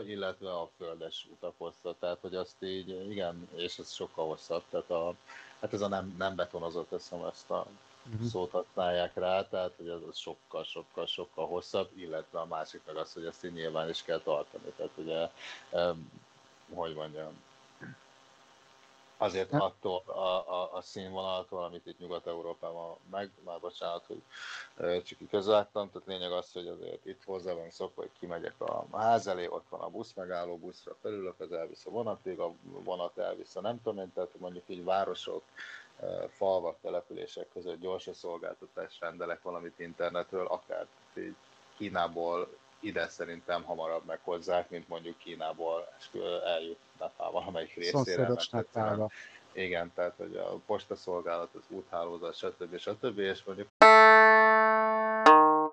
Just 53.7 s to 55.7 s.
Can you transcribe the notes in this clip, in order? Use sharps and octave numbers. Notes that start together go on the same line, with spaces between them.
A3
D#3